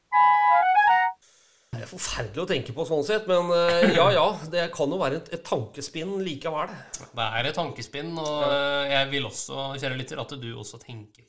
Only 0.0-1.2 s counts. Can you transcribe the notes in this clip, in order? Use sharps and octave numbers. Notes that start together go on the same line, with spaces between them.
G#5 B5
F5
F#5
G#5
F#5 A#5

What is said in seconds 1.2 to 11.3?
Det er forferdelig å tenke på sånn sett, men eh, ja ja, det kan jo være et, et tankespinn likevel. Det er et tankespinn, og eh, jeg vil også, kjære lytter, at du også tenker